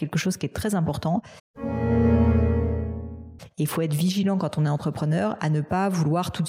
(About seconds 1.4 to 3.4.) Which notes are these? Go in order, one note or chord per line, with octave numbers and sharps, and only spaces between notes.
E2 A#2 A3 A#3 C#4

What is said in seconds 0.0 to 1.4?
quelque chose qui est très important.